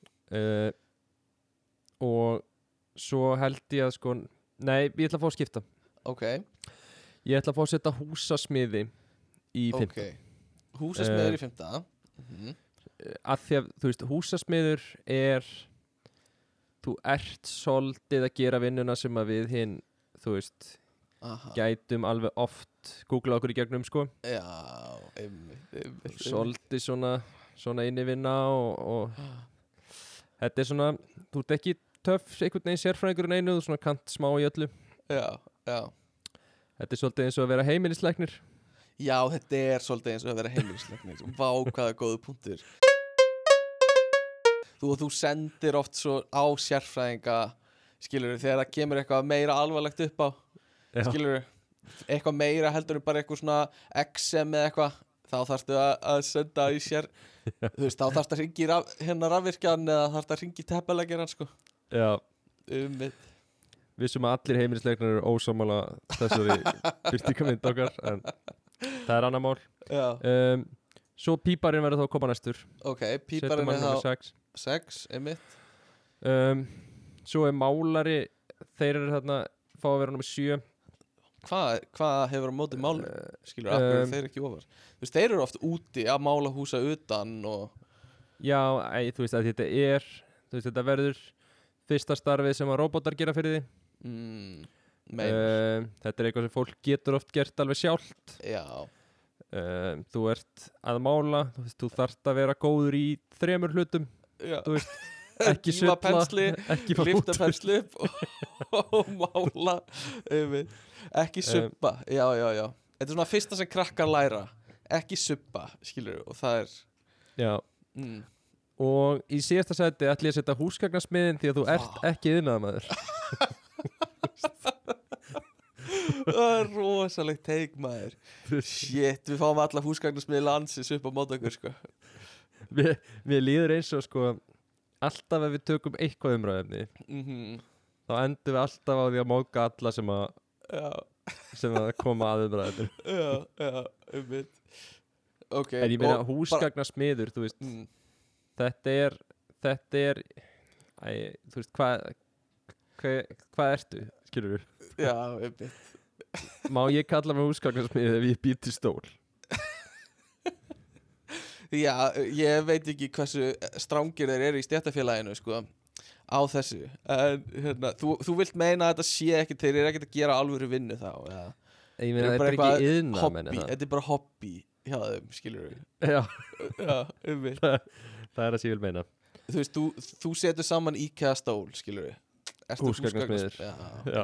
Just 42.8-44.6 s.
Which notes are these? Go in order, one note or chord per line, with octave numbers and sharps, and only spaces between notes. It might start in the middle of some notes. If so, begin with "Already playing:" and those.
C5
C#5
C5
D#5
C#5
C5
C#5
C5
C#5
A#4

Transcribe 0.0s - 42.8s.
uh, og svo held ég að sko nei, ég ætla að fá að skipta. Ok, ég ætla að fá að setja húsasmiði í fymta Húsasmiður Eh, í fymta mm að því að þú veist, húsasmiður er þú ert soldið að gera vinnuna sem að við hinn þú veist, Aha, gætum alveg oft googla okkur í gegnum sko. Já, einmitt, einmitt, einmitt. soldið svona, svona inni vinna og, og þetta er svona, þú ert ekki töff einhvern veginn sérfræðingur en einu þú svona kant smá í öllu. Já, já. Þetta er svolítið eins og að vera heimilisleiknir Já, þetta er svolítið eins og að vera heimilisleiknir Vá, hvaða góðu punktur